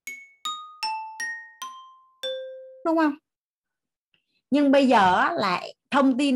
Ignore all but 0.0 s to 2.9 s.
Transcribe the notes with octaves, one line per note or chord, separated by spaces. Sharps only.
C#7
D#6
A5
A#6
C6
C5